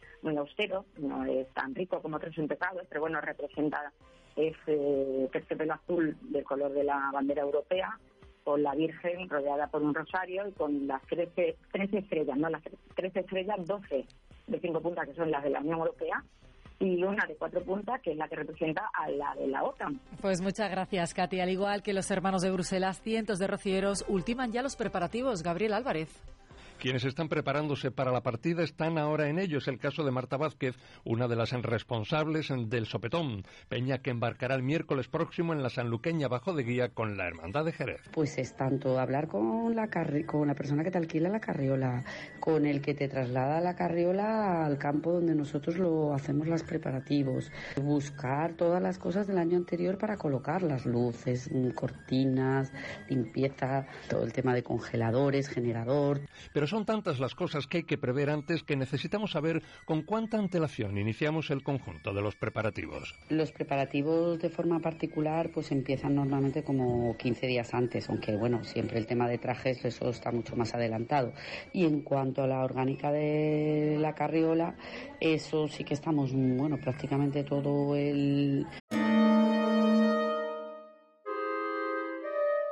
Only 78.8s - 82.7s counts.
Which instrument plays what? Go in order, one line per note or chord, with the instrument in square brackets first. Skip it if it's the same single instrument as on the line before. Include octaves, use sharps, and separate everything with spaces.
[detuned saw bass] A3 [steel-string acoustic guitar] D4 D#4 [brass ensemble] A#4 D#5
[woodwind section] E4 G4 G#4 C5
D5 D#5